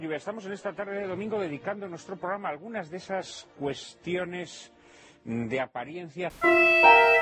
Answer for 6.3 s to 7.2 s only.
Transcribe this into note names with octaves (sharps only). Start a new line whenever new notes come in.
F4 E5
A#4 F5 G5 G#5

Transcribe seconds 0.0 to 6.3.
Lluvia. Estamos en esta tarde de domingo dedicando nuestro programa a algunas de esas cuestiones de apariencia